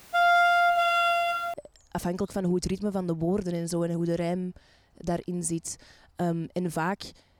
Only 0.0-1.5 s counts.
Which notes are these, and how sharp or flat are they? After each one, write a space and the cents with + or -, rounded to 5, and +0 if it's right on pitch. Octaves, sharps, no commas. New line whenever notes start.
F5 -5
F5 -25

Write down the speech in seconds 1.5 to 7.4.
afhankelijk van hoe het ritme van de woorden en zo en hoe de rijm daarin zit. Ehm, en vaak